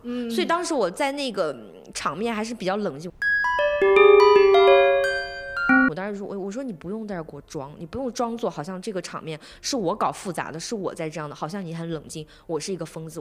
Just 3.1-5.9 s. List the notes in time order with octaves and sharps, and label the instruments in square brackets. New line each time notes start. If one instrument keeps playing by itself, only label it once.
[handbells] G#6
B5
D5
G4
G#4
B5
G4
F5
C#5
G6
F6
C4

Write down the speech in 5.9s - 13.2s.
我当时说，我我说你不用在这儿给我装，你不用装作好像这个场面是我搞复杂的，是我在这样的，好像你很冷静，我是一个疯子。